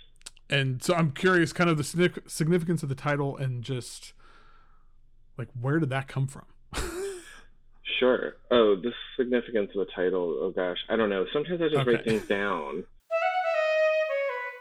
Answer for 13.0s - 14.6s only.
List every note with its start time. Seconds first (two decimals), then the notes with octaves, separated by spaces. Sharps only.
13.10 E5
13.22 F#5
13.33 F#5
13.43 E5
13.54 D#5
14.08 C#5
14.29 B4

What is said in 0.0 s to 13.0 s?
and so I'm curious, kind of the significance of the title and just like where did that come from? Sure. Oh, the significance of the title. Oh gosh, I don't know. Sometimes I just write things down.